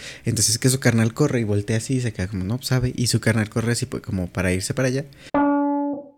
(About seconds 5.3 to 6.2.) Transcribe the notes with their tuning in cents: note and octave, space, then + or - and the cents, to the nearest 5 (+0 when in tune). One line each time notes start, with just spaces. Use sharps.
D4 -45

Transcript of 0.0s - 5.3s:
Entonces que su carnal corre y voltea así y se queda como, no, sabe. Y su carnal corre así pues, como para irse para allá